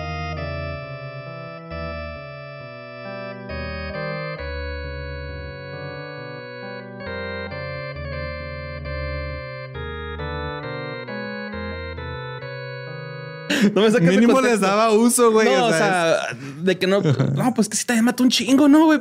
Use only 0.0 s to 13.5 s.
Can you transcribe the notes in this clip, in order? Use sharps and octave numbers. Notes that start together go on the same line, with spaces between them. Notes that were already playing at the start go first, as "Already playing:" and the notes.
Already playing: E2 D#3 D#5 F5
C#3 D5 E5
C3
E3
D#2 D5 E5
C#3
B2
G3
D#2 C#5 D#5
D#3 C5 D5
D2 B4 C#5
C#3
F#2
D3
B2
G3
C#5
F2 A#4 C5
C#3 C5 D5
D#2 D5
C#5
C5 D5
C#3
D2 C5 D5
C3
D#2 G#4 A#4
D3 A4 B4
B2 A#4 C5
G#3 B4 C#5
E2 A#4 C5
C3 A4 B4
C3 B4 C#5
D#3